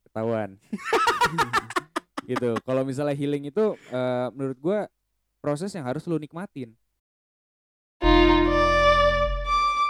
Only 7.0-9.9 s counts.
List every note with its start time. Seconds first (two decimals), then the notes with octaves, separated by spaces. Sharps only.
8.03 F1 D#4 F4
8.49 D5
9.47 D6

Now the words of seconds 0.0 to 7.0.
Ketahuan. gitu. Kalau misalnya healing itu eh, menurut gua proses yang harus lu nikmatin.